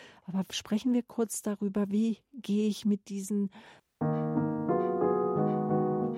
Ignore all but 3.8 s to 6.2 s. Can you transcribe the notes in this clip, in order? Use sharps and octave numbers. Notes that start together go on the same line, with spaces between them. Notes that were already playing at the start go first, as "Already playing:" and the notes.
D#3 A#3 D#4
D#3 A#3 D#4
F#3 B3 F4 G#4
F#3 B3 F4 G#4
D#3 G#3 B3 F#4
D#3 G#3 B3 F#4
A#3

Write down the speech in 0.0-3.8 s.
Aber sprechen wir kurz darüber, wie gehe ich mit diesen,